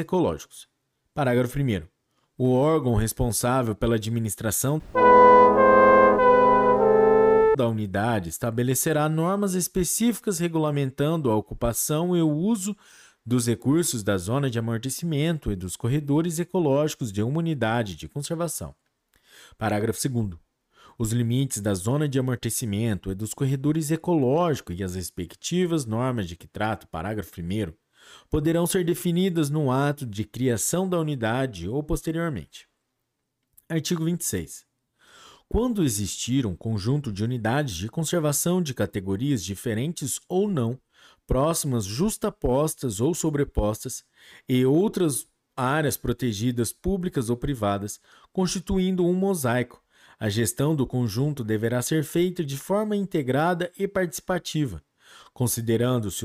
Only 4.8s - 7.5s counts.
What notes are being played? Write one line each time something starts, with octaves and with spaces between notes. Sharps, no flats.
A2 G#3 B3 B4
C5
C3 G#3 C4 B4
A4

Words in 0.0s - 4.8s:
ecológicos. Parágrafo 1. O órgão responsável pela administração